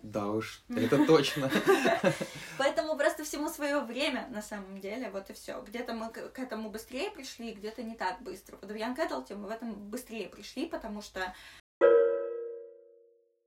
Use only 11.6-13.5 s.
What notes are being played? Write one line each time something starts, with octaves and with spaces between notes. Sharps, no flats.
F4 A#4 B4 C#5 D5